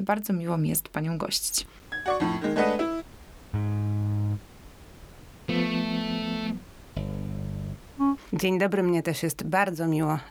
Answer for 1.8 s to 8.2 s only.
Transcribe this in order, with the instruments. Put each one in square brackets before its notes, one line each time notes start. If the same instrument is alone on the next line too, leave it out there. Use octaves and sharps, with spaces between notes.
[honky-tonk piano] G#6
F#4 D5 C#6
F2 A2
D#3 G#3
G#3 A3 D4 B4 D#5 F#5
E4
[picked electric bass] G#2
[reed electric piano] F3 B3 [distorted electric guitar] A3
[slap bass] G1
[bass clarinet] C#4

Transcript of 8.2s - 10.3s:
Dzień dobry, mnie też jest bardzo miło.